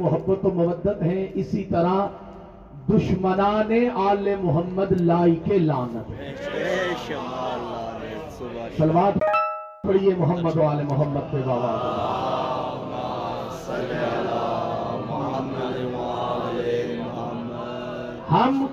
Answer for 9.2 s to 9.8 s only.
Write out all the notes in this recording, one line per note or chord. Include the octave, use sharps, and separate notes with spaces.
D#5
G#5
E6